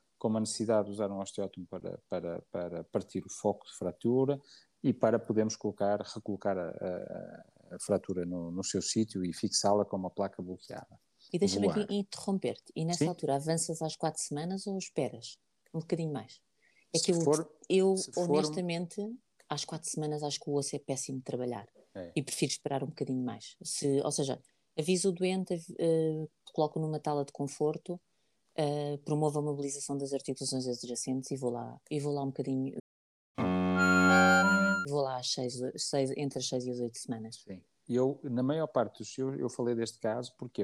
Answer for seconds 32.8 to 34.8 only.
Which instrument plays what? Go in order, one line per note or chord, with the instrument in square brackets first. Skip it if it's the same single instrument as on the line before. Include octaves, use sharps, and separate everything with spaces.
[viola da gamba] F#2
[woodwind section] C#4 [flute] F6
[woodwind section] C#5 G5
G3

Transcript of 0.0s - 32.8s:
com uma necessidade de usar um osteótomo para, para, para partir o foco de fratura e para podermos colocar, recolocar a, a, a fratura no, no seu sítio e fixá-la com uma placa bloqueada. E deixa-me aqui interromper-te. E nessa Sim? altura avanças às quatro semanas ou esperas um bocadinho mais? É que eu, for, eu honestamente, for... às quatro semanas, acho que o osso é péssimo de trabalhar. É. E prefiro esperar um bocadinho mais. Se, ou seja, aviso o doente, uh, coloco numa tala de conforto, uh, promovo a mobilização das articulações adjacentes e vou lá, e vou lá um bocadinho,